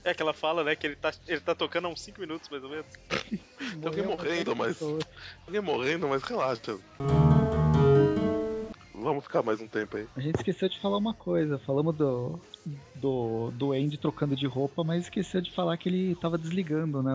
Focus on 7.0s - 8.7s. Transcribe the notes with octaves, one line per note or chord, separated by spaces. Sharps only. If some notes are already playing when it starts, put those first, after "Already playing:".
Already playing: C#3
D#2
A3
D#2
C#3
D#4
A3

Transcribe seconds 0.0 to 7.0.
É que ela fala, né? Que ele tá, ele tá tocando há uns 5 minutos, mais ou menos. Tem alguém morrendo, mas. Alguém morrendo, mas relaxa.